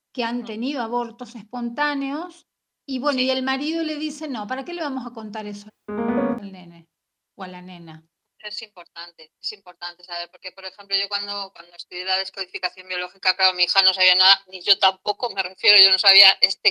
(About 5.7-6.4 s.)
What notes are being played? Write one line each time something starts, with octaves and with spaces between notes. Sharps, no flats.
G#3
A#3
B3
C#4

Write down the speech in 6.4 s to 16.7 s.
al nene o a la nena? Es importante, es importante saber, porque por ejemplo yo cuando, cuando estudié la descodificación biológica, claro, mi hija no sabía nada, ni yo tampoco, me refiero, yo no sabía este